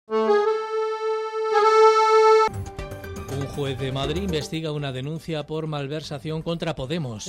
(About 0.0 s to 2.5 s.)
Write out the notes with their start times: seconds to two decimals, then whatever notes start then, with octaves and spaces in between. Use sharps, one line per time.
0.10 A3
0.27 G#4
0.45 A4
1.52 G#4
1.62 A4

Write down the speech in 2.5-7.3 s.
Un juez de Madrid investiga una denuncia por malversación contra Podemos.